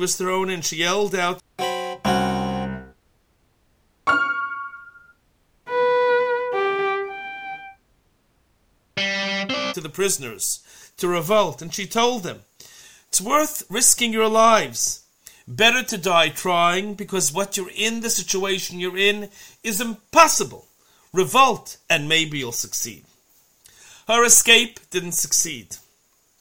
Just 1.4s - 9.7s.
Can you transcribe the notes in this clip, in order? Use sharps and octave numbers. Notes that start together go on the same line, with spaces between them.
F#3 C4 B5
C2 C4 C#4 F#4
C#6 F6
B4
G4
G5
G3
C4 D5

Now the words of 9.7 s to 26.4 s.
to the prisoners to revolt, and she told them, It's worth risking your lives. Better to die trying, because what you're in, the situation you're in, is impossible. Revolt, and maybe you'll succeed. Her escape didn't succeed.